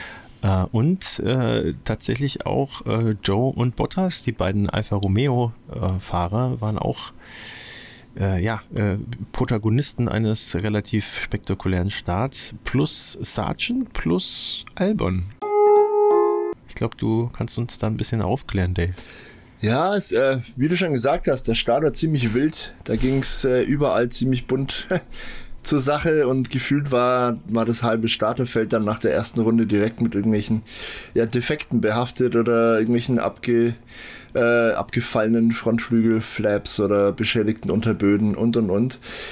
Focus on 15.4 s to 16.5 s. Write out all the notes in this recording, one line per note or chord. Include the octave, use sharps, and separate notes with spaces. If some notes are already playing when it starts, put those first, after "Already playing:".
G#4
A4
G#4
F4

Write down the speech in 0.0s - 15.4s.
Äh, und äh, tatsächlich auch äh, Joe und Bottas, die beiden Alfa Romeo-Fahrer, waren auch äh, ja, äh, Protagonisten eines relativ spektakulären Starts, plus Sargent, plus Albon.